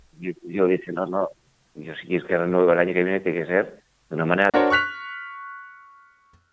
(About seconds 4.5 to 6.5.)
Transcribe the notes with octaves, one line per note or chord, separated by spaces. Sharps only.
D4 F#4 A#4 C5 C#5
C#6 F6 F#6 B6 F7